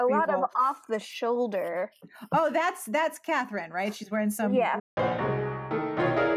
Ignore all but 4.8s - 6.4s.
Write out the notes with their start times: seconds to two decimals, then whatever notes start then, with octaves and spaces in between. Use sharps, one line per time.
4.97 A#1 C5 F#5
5.19 C2 F#3 G#3
5.71 D#3 A3 D#4
5.97 B1 D#3 F4 C#5 F5
6.16 E4 G#4 A#4 C#5 D5 F5